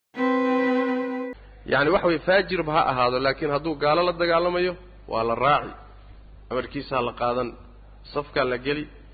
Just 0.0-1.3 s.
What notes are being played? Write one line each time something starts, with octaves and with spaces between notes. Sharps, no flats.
C4 B4